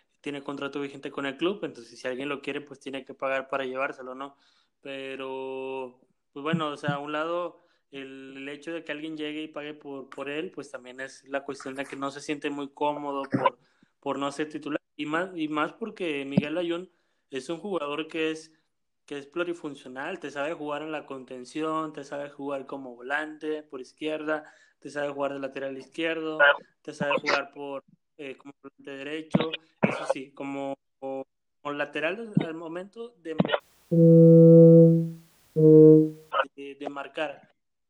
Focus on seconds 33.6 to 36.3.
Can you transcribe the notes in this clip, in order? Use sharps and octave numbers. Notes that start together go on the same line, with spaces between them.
E3
D#3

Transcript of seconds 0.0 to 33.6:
tiene contrato vigente con el club, entonces si alguien lo quiere, pues tiene que pagar para llevárselo, ¿no? Pero, pues bueno, o sea, a un lado, el, hecho de que alguien llegue y pague por, por él, pues también es la cuestión de que no se siente muy cómodo por, por no ser titular. Y más, y más porque Miguel Ayun es un jugador que es que es plurifuncional, te sabe jugar en la contención, te sabe jugar como volante por izquierda, te sabe jugar de lateral izquierdo, te sabe jugar por eh, como volante derecho, eso sí, como, lateral al momento de,